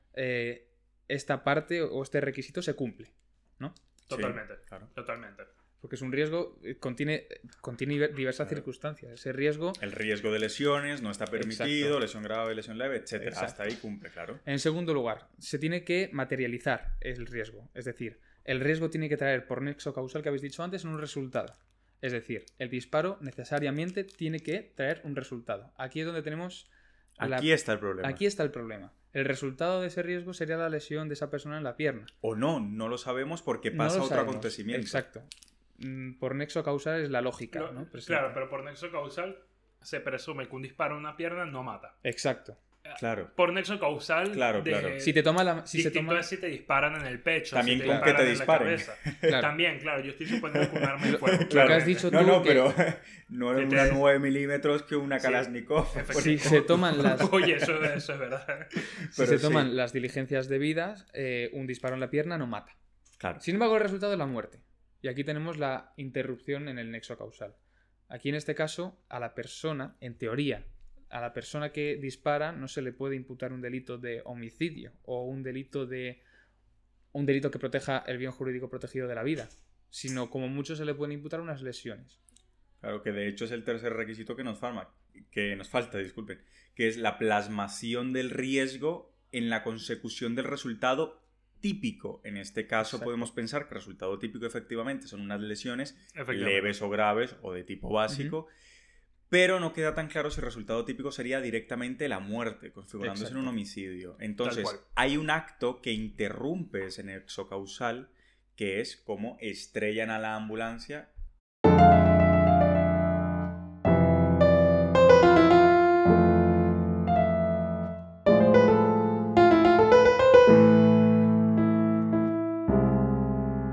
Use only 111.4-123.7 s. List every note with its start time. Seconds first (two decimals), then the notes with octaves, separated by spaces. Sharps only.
111.64 F2 D3 G#3 A4
111.78 F5
111.92 E5
112.06 E5
112.20 E5
112.33 E5
112.47 F5
112.61 D5
112.75 E5
113.85 F2 C3 E3 E5
114.41 D5
114.95 C5
115.09 B4
115.23 F4
115.36 E4
115.51 F4
116.05 F2 E3 A3
117.07 F5
117.16 E5
118.26 A2 F3 G#3 D5
118.40 C5
118.54 B4
118.68 A4
119.37 F4
119.51 E4
119.65 F4
119.79 A4
119.92 B4
120.05 B4
120.19 C5
120.34 B4
120.47 A2 E3 A3
121.57 E4
122.13 E4
122.68 C2 C3 G#3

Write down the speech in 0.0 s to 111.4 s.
eh, esta parte o este requisito se cumple. ¿no? Totalmente. claro. Totalmente. Porque es un riesgo, eh, contiene, contiene diver- diversas circunstancias. Ese riesgo, El riesgo de lesiones no está permitido, Exacto. lesión grave, lesión leve, etcétera. Exacto. Hasta ahí cumple, claro. en segundo lugar, se tiene que materializar el riesgo. Es decir, el riesgo tiene que traer por nexo causal que habéis dicho antes un resultado. Es decir, el disparo necesariamente tiene que traer un resultado. Aquí es donde tenemos... la- Aquí está el problema. Aquí está el problema. El resultado de ese riesgo sería la lesión de esa persona en la pierna. O no, no lo sabemos porque pasa otro sabemos. acontecimiento. Exacto. Mm, Por nexo causal es la lógica, Lo- ¿no? Presente. claro, pero por nexo causal se presume que un disparo en una pierna no mata. Exacto. Claro. Por nexo causal, Claro, de- claro. Si te toma la... Si se toma... si te disparan en el pecho, También si te con que disparan te en la disparen. cabeza. Claro. También, claro, yo estoy suponiendo que un arma de fuego. Lo que has dicho No, tú no, que- pero no es una 9 milímetros que una Sí, Kalashnikov. Si se toman las... Oye, eso, eso es verdad. Si Pero se sí. toman las diligencias debidas, eh, un disparo en la pierna no mata. Claro. Sin embargo, el resultado es la muerte. Y aquí tenemos la interrupción en el nexo causal. Aquí en este caso, a la persona, en teoría, a la persona que dispara no se le puede imputar un delito de homicidio o un delito de un delito que proteja el bien jurídico protegido de la vida, sino como mucho se le pueden imputar unas lesiones. Claro, que de hecho es el tercer requisito que nos, falta, que nos falta, disculpen, que es la plasmación del riesgo en la consecución del resultado típico. En este caso Exacto. podemos pensar que el resultado típico efectivamente son unas lesiones leves o graves o de tipo básico, pero no queda tan claro si el resultado típico sería directamente la muerte, configurándose en un homicidio. Entonces, hay un acto que interrumpe ese nexo causal, que es como estrellan a la ambulancia